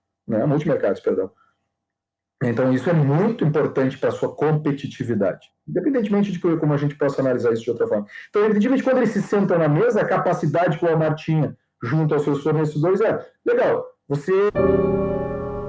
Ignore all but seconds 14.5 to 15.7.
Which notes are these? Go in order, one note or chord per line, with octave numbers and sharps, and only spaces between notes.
E2 B2 G3 C#4 D5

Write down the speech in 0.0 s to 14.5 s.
né, multimercados, perdão. Então, isso é muito importante para a sua competitividade, independentemente de como a gente possa analisar isso de outra forma. Então, evidentemente, quando eles se sentam na mesa, a capacidade que o Walmart tinha junto aos seus fornecedores é: legal, você